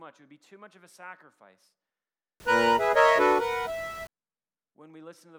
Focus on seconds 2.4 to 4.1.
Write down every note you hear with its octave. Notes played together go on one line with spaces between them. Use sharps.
A#2 A#4 B4 A#5 F#6
G#4 B4 E5
A#4 C#5 D#5 E5
D4 F#4 A4 B4
A#4 B4 F#5
E5